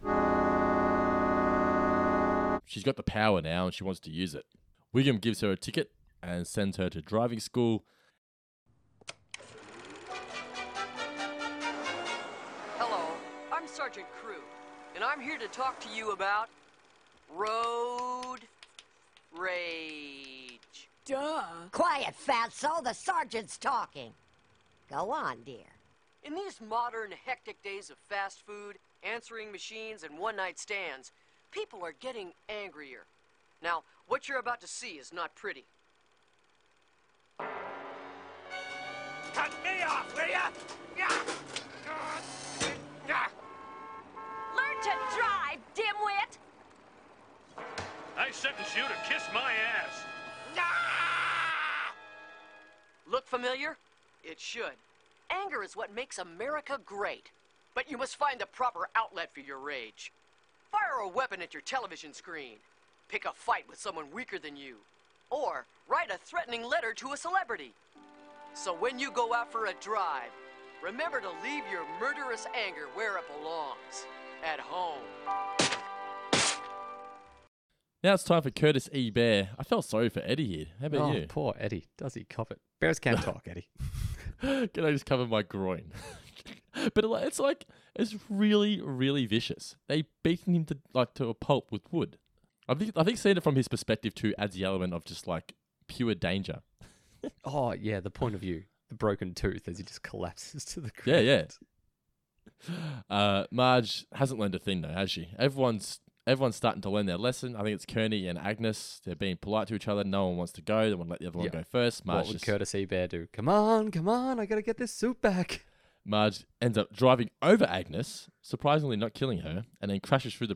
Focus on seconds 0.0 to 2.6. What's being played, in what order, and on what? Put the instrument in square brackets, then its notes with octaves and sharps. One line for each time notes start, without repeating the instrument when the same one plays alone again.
[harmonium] F2 G#3 D4 F#4 G#4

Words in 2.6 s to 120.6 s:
she's got the power now and she wants to use it. Wiggum gives her a ticket and sends her to driving school. And I'm here to talk to you about road rage. Duh. Quiet, fatso. The sergeant's talking. Go on, dear. In these modern, hectic days of fast food, answering machines, and one night stands, people are getting angrier. Now, what you're about to see is not pretty. Cut me off, will ya? Yeah. My ass. Ah! Look familiar? It should. Anger is what makes America great. But you must find the proper outlet for your rage. Fire a weapon at your television screen. Pick a fight with someone weaker than you. Or write a threatening letter to a celebrity. So when you go out for a drive, remember to leave your murderous anger where it belongs at home. Now it's time for Curtis E. Bear. I felt sorry for Eddie here. How about oh, you? poor Eddie. Does he cop it? Bears can't talk, Eddie. Can I just cover my groin? but it's like it's really, really vicious. They beaten him to like to a pulp with wood. I think I think seeing it from his perspective too adds the element of just like pure danger. Oh, yeah, the point of view. The broken tooth as he just collapses to the ground. Yeah, yeah. Uh, Marge hasn't learned a thing though, has she? Everyone's everyone's starting to learn their lesson. I think it's Kearney and Agnes. They're being polite to each other. No one wants to go. They want to let the other one go first. Marge What would just- Curtis E. Bear do? Come on, come on, I gotta get this suit back. Marge ends up driving over Agnes, surprisingly not killing her, and then crashes through the